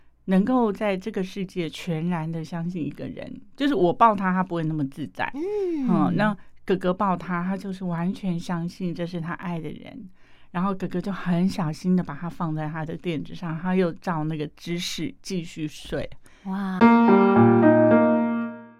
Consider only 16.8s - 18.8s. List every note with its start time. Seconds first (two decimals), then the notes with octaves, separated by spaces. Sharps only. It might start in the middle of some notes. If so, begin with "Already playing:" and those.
16.81 A#3
17.08 G3
17.36 A#2
17.62 D#4
17.91 A#3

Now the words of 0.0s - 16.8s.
能够在这个世界全然的相信一个人，就是我抱他，他不会那么自在。嗯，嗯，那哥哥抱他，他就是完全相信这是他爱的人。然后哥哥就很小心的把他放在他的垫子上，他又照那个姿势继续睡。哇，